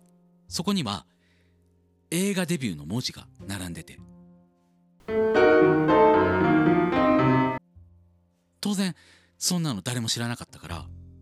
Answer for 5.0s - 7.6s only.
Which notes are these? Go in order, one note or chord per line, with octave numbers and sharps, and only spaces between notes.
A3
D#4 F#4 A#4
D#3
A3 D#4 A4 C5
F#2
D#3 A#3
F3
C4 D#4
C3